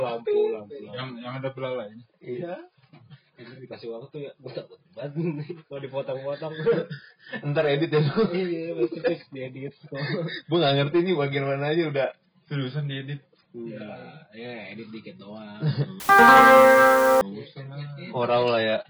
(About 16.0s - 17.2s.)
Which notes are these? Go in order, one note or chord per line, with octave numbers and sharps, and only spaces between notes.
G4
A#3
C4
C5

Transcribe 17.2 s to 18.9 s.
Lah. Orang lah ya.